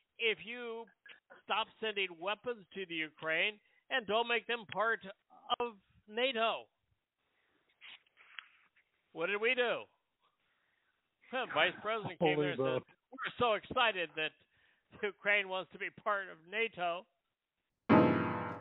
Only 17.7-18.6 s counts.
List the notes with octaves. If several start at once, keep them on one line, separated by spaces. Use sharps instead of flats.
G2 A#2 C#3 E3 F3 D#4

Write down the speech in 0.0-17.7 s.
if you stop sending weapons to the Ukraine and don't make them part of NATO. What did we do? The Vice President came Holy there and said, we're so excited that Ukraine wants to be part of NATO.